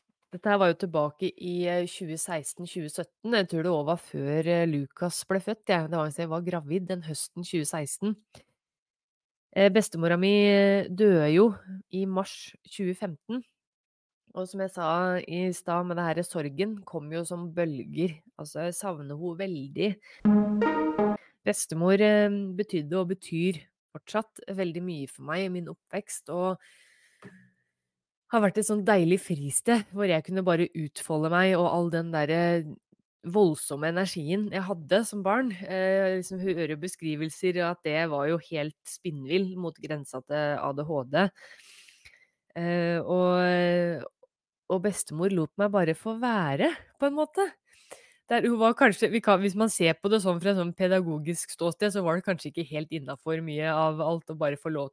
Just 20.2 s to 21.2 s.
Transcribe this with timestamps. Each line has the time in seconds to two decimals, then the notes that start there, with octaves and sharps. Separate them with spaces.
20.25 G#3
20.61 D#4 A#4
20.98 G#3